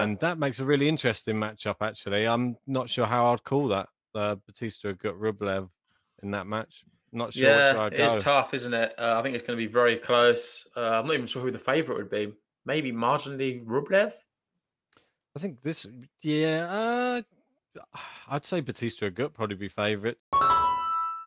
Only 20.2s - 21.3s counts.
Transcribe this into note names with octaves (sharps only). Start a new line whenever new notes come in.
C#6
E6
B5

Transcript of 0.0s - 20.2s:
and that makes a really interesting matchup. Actually, I'm not sure how I'd call that. Uh, Bautista got Rublev in that match. Not sure. Yeah, it's tough, isn't it? Uh, I think it's going to be very close. Uh, I'm not even sure who the favorite would be. Maybe marginally Rublev. I think this, yeah, uh, I'd say Bautista Agut probably be favourite.